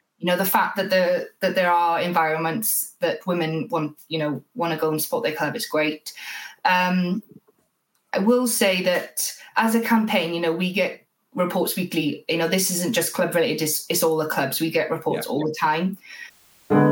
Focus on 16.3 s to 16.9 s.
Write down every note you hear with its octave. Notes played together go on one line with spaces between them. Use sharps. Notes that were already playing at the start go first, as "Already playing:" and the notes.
D3 G#3 B3